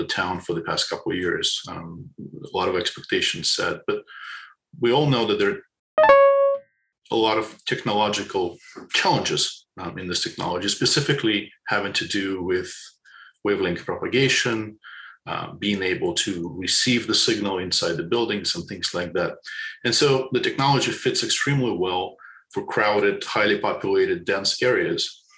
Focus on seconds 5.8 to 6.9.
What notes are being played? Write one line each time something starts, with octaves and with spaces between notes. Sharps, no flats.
D#5
A5
C#5